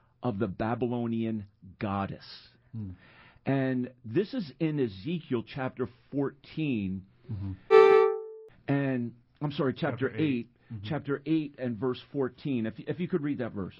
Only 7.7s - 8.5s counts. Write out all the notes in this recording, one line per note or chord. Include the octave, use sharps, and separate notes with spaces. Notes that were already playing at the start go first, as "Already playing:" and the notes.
Already playing: G4 A4